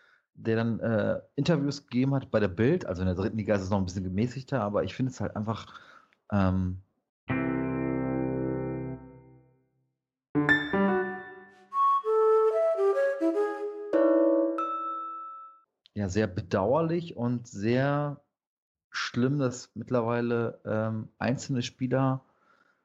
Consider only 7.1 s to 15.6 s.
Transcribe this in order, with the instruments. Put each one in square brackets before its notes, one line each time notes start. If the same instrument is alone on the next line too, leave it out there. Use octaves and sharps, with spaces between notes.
[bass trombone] C2 [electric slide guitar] C3 E3 C4
[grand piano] D3
A6
G3
F#4
[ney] C#6
A4
E5
G4
C#5
E4
G#4
[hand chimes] D#4 E4 B4 C#5 D5
E6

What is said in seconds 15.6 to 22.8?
ja sehr bedauerlich und sehr schlimm, dass mittlerweile ähm, einzelne Spieler